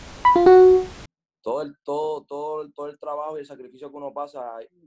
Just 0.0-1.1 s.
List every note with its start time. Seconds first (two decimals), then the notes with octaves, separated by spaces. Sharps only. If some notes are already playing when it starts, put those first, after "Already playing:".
0.25 B5
0.36 F4
0.46 F#4